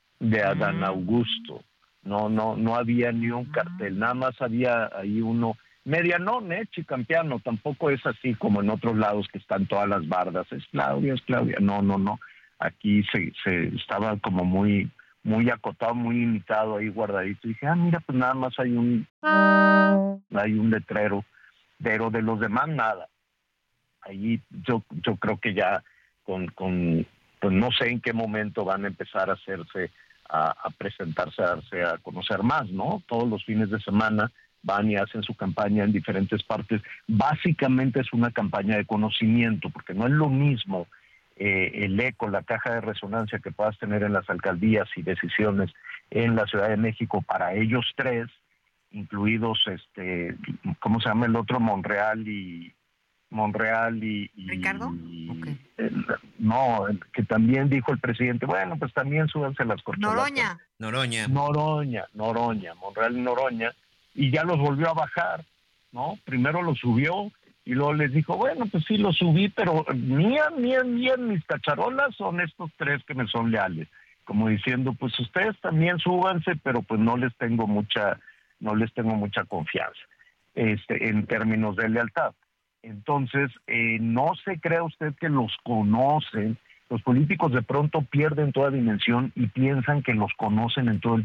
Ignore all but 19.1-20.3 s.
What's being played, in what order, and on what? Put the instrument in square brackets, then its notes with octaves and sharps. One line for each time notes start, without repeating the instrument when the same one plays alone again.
[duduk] G3 [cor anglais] D#4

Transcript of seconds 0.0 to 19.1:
de Adán Augusto. No, no, no había ni un cartel, nada más había ahí uno medianón, eh, chicampiano, tampoco es así como en otros lados que están todas las bardas, es Claudia, es Claudia, no, no, no, aquí se, se estaba como muy, muy acotado, muy limitado ahí guardadito, y dije, ah, mira, pues nada más hay un,